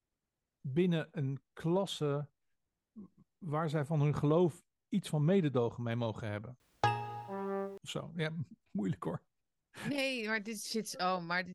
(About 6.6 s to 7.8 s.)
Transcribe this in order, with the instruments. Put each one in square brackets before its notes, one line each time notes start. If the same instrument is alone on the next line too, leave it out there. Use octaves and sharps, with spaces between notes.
[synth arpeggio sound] A#2 A#5 E7 [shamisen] G#4
[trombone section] G3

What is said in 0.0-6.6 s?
binnen een klasse waar zij van hun geloof iets van mededogen mee mogen hebben.